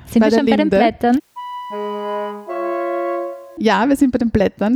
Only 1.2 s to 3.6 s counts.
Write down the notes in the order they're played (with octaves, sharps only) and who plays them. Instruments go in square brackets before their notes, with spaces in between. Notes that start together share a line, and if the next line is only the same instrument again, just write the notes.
[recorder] B5
[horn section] G#3
[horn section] F4 C#5 [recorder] E5